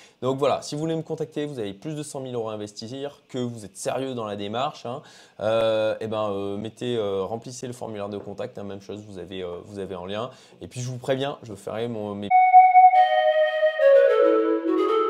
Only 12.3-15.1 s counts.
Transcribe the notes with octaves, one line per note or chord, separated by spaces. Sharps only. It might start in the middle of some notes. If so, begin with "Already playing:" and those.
Already playing: F#5
D#5
C#5
B4
A4
E4
F#4
G#4
A4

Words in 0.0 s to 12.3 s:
Donc voilà, si vous voulez me contacter, vous avez plus de 100 000 euros à investir, que vous êtes sérieux dans la démarche, hein, et ben mettez, remplissez le formulaire de contact, hein, même chose, vous avez, vous avez en lien. Et puis je vous préviens, je ferai mes